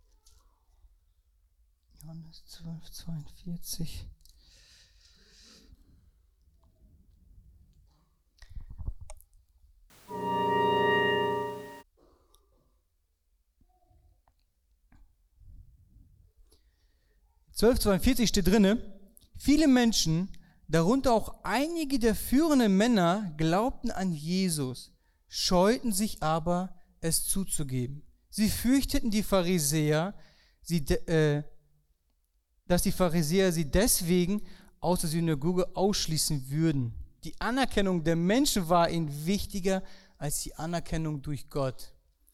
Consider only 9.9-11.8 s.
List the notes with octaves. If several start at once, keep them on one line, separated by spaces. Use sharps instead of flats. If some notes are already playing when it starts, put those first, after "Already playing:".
F#2 B2 G3 G#4 D5 A#5